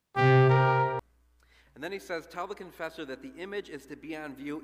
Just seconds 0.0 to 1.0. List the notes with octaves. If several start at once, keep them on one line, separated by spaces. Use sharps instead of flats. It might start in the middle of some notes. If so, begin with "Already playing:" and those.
C3 G4
A#4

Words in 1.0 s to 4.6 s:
And then he says, Tell the confessor that the image is to be on view